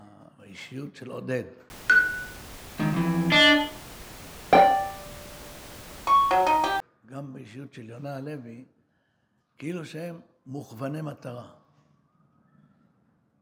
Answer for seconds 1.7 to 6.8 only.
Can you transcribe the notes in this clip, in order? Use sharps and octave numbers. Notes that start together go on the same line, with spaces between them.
F#6
C#2 D#3
F2 E3
D4 D#5
D5 G5
C#6
F#3
D#4
G4